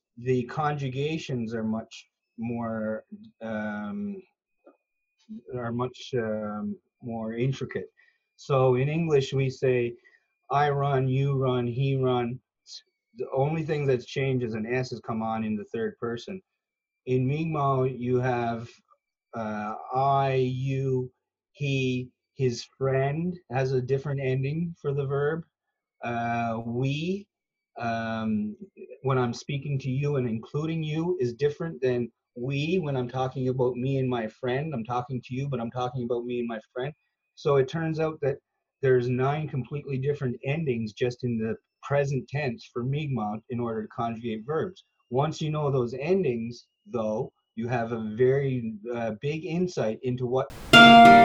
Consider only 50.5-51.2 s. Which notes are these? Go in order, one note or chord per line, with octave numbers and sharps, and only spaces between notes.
A#3 F5
G3